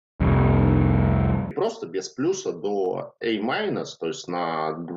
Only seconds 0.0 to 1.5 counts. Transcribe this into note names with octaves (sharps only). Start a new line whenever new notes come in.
C2 F2